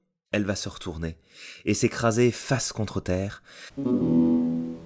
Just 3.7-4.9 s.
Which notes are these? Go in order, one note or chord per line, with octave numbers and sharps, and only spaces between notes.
C#3
B2
G2
E2